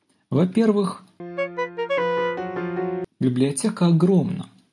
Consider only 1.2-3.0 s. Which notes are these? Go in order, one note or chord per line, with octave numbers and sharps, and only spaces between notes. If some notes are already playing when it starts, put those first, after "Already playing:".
Already playing: F3 F4
C#5
B4
A#4
C#5
F3 F4 B4
F3 F4
F#3 F#4
F3 F4
F#3 F#4